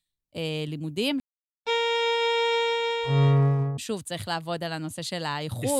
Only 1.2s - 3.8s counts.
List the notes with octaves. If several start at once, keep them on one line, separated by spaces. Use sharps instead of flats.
A#4
C#3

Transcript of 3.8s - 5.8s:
שוב, צריך לעבוד על הנושא של האיכות.